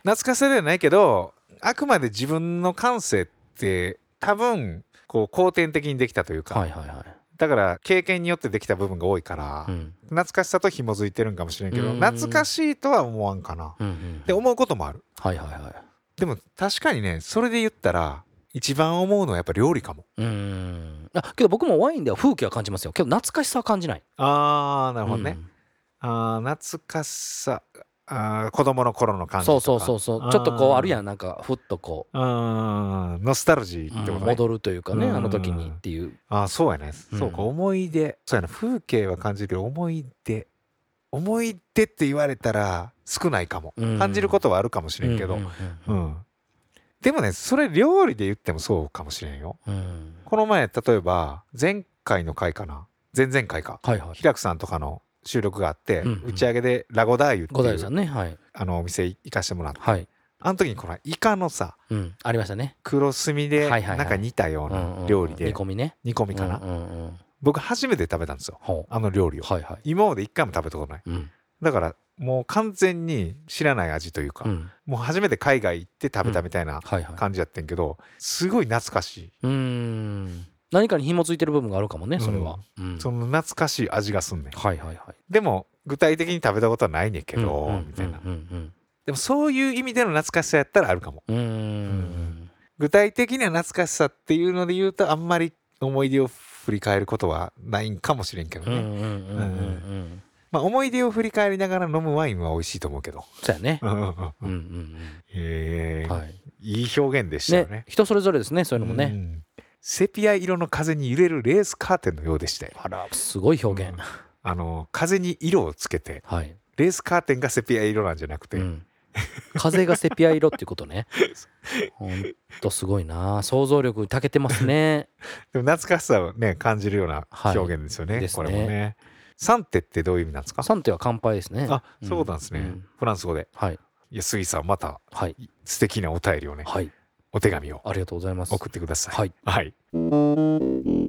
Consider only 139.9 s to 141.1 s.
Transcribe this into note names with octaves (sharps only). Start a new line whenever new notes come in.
E2
D3
D#3
C2
E1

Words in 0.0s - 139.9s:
懐かしさではないけどあくまで自分の感性って多分こう後天的にできたというか、はいはいはい、だから経験によってできた部分が多いから、うん。懐かしさと紐づいてるんかもしれんけどうん。懐かしいとは思わんかな。うんうんって思うこともある。はいはいはい。でも確かにねそれで言ったら一番思うのはやっぱ料理かも。うーん。あけど僕もワインでは風景は感じますよ。けど懐かしさは感じない。あーななるほどね、あー懐かしさ。あー子供の頃の感じそうとかそうそう。そうちょっとこうあるやん。んなんかふっとこあーノスタルジーってう、ことね、戻るというかねうん。あの時にっていう。ああそうやね、うん。そうか思い出。そうやな風景は感じるけど思い出。思い出って言われたら少ないかも、うん。感じることはあるかもしれんけど。うん。うん、でもねそれ料理で言ってもそうかもしれんよ。うん。うんこの前例えば前回の回かな？前々回か。はいはい。平久さんとかの収録があって、うんうん。打ち上げでラゴダーユっていうんね。はい。あのお店行かしてもらって。はい。あの時にこのイカのさうん。ありましたね。黒炭でなんか煮たようなん料理で。煮込みね。煮込みかな、うんうんうん。僕初めて食べたんですよ。ほあの料理を、うはいはい。今まで一回も食べたことない。うん。だからもう完全に知らない味というか、うん。もう初めて海外行って食べたみたいなはいはい。感じやってんけどすごい懐かしい、うーん。何かに紐づいてる部分があるかもねそれは。うん。その懐かしい味がすんねん。はいはいはい。でも具体的に食べたことはないねんけど、うんうんみたいな。うんうんでもそういう意味での懐かしさやったらあるかも。うん。具体的な懐かしさっていうので言うとあんまり思い出を振り返ることはないんかもしれんけどね、うんうんうんうんうんまあ思い出を振り返りながら飲むワインは美味しいと思うけど。そうやね。うん。うんうんうん。うんえーうんはい。いい表現でしたよね。ね人それぞれですねそういうのもね。うん。セピア色の風に揺れるレースカーテンのようでしたよ。あらすごい表現。あの風に色をつけてはい。レースカーテンがセピア色なんじゃなくて、うん。風がセピア色っていうことね。ほんとすごいな。想像力に長けてますね。でも懐かしさをね感じるようなはい。表現ですよね、ですね。これもねサンテってどういう意味なんですか？サンテは乾杯ですね。あそうなんですね、うん。フランス語で。はい。いや杉さんまたはい。素敵なお便りをねはい。お手紙をありがとうございます。送ってください。はい。はい、